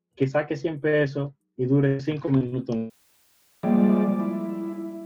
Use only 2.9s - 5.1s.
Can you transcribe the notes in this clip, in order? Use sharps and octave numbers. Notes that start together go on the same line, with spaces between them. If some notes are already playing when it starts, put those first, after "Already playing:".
F3 G3 G#3 A#3 D5
E4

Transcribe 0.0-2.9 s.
que saque 100 pesos y dure 5 minutos.